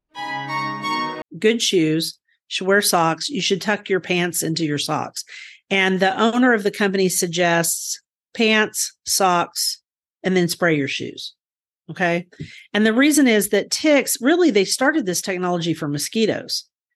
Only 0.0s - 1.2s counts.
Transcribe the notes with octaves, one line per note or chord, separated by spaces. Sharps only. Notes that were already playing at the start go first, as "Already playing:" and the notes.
C#3 G#3 D#4 G#5 B5
A#5 C#6
D#3 F#3 B3 D#4 A#5 C#6